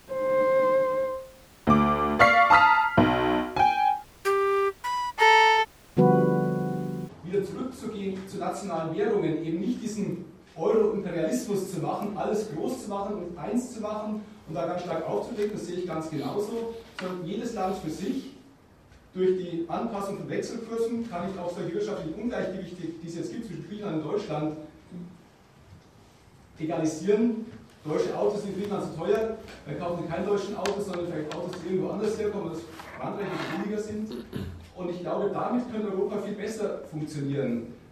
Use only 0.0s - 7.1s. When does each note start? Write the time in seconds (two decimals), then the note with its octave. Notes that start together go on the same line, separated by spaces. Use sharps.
0.12 C5
1.67 D2 D6
2.19 D5 F5 C#6 F6 B6 C7
2.50 A5 A#5 D#6 F6 B6
2.97 B1
3.56 G5 G#5
4.25 G4
4.84 B5
5.19 A4 A#5
5.97 D3 F3 G3 B3 F#4 B4